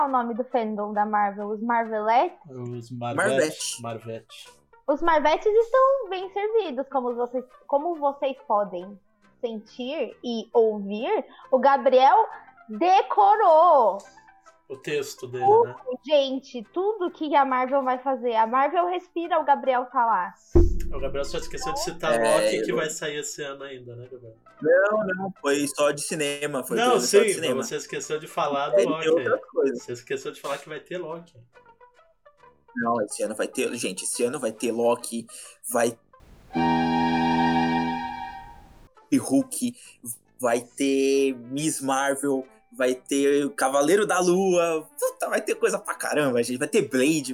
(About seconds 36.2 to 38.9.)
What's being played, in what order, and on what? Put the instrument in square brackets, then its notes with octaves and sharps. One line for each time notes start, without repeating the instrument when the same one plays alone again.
[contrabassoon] E2 [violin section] G5 G#5 A#5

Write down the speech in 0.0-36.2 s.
o nome do fandom da Marvel? Os Marvelettes? Os Marvete. Marvete. Marvete. Os Marvetes estão bem servidos, como vocês, como vocês podem sentir e ouvir. O Gabriel decorou. O texto dele, Uh, né? Gente, tudo que a Marvel vai fazer. A Marvel respira, o Gabriel tá lá. O Gabriel só esqueceu de citar É, Loki, que eu- vai sair esse ano ainda, né, Gabriel? Não, não, foi só de cinema. Foi não, só de sim, cinema. você esqueceu de falar do Loki. Você esqueceu de falar que vai ter Loki. Não, esse ano vai ter. Gente, esse ano vai ter Loki, vai